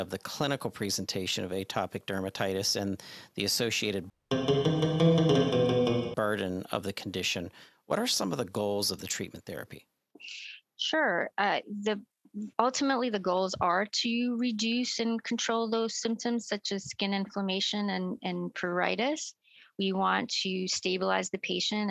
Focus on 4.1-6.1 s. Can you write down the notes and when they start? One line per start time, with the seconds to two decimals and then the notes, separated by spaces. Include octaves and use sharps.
4.32 C3
4.48 C#3
4.65 D#3
4.83 D#3
5.00 E3
5.18 D#3
5.29 C#3
5.35 C3
5.53 B2
5.69 B2
5.87 A#2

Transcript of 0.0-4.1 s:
of the clinical presentation of atopic dermatitis and the associated